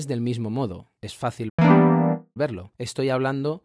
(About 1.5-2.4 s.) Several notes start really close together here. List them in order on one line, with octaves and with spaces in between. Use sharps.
E3 A#3 D4 B3 G3